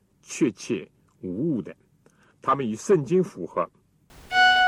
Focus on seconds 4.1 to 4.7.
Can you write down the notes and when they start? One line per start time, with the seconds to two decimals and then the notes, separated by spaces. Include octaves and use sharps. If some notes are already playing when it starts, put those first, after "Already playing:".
4.32 F#5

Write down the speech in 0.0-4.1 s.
确切无误的。他们与圣经符合，